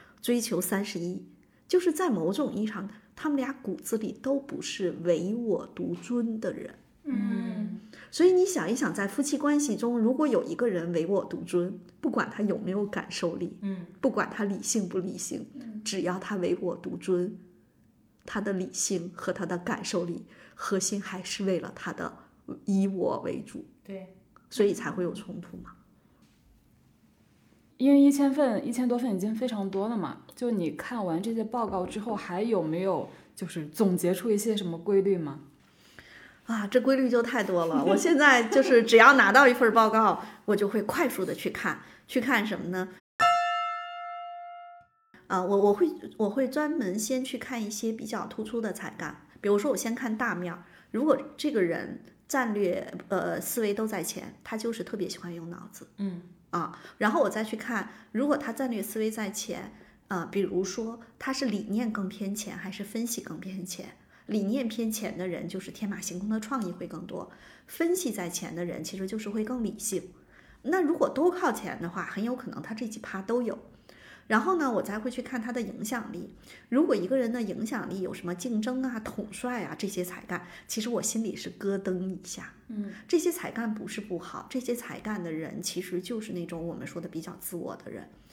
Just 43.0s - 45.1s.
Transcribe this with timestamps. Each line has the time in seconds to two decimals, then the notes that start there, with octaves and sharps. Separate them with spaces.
43.20 F5 E6 A6